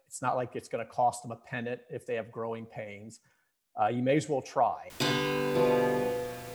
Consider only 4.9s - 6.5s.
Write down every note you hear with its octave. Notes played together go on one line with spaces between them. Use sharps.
D3 G3 B3
B2 F3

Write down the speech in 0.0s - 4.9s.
It's not like it's going to cost them a pennant if they have growing pains uh, you may as well try.